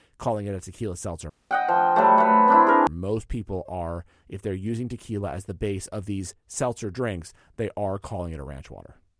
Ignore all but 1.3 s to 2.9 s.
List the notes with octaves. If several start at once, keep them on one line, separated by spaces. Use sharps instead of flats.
D#5 F#5 G5
F3
F#3 G3 A3
A3 B4
C4 D4 E4
G#4 A#4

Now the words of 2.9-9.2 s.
Most people are, if they're using tequila as the base of these seltzer drinks, they are calling it a ranch water.